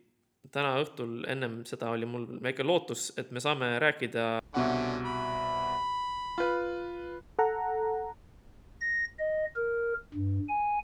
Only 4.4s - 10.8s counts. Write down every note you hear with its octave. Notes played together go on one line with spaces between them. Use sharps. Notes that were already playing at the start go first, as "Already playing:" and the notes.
C2 B2 D3 C#4 F#5
B5
F4 B4
A4 F#5 A#5
A#6
D#5
A#4
G2
G#5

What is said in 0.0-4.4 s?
täna õhtul ennem seda oli mul väike lootus, et me saame rääkida